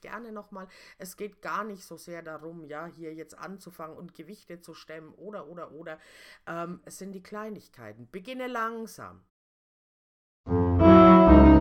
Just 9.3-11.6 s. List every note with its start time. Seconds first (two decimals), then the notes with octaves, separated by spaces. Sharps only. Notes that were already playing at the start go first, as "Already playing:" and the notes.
10.48 F2
10.81 F#3 E4
11.27 C#2 D#4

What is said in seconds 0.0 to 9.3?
gerne nochmal. Es geht gar nicht so sehr darum, ja, hier jetzt anzufangen und Gewichte zu stemmen oder, oder, oder. Ähm, es sind die Kleinigkeiten. Beginne langsam.